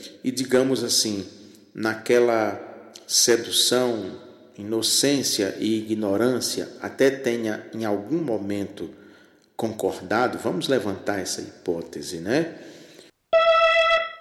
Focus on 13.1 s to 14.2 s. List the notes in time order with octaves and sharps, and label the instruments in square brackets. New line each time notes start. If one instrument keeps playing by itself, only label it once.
[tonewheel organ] E5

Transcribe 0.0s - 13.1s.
E, digamos assim, naquela sedução, inocência e ignorância até tenha em algum momento concordado, vamos levantar essa hipótese, né?